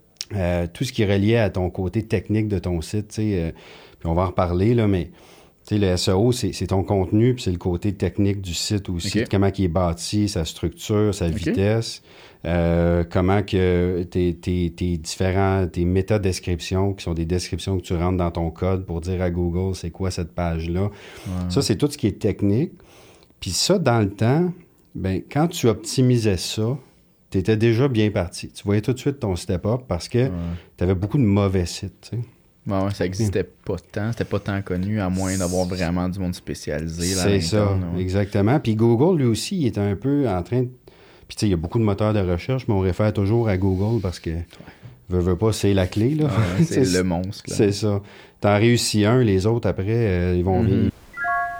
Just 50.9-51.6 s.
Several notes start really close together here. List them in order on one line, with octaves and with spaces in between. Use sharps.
B6 F6 G#6 F5 C#6